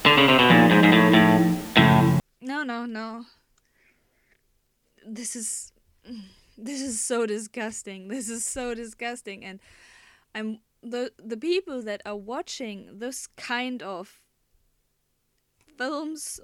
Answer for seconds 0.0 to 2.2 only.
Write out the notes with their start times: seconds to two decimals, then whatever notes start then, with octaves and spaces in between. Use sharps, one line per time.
0.06 D3
0.18 C#3
0.28 C3
0.39 B2
0.50 A#2 F3 A#3 D#4 G#4 C#5
0.71 G#2
0.83 G#2
0.92 A2
1.13 A2
1.77 F#2 A2 C#3 F3 G#3 C#4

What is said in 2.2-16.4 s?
no, no, no. This is this is so disgusting. This is so disgusting and I'm the the people that are watching this kind of films